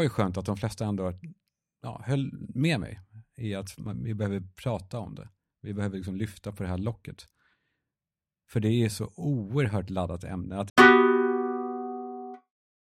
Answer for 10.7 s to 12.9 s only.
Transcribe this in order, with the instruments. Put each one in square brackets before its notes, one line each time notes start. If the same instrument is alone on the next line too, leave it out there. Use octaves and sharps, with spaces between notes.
[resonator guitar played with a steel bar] B3 F#4 G4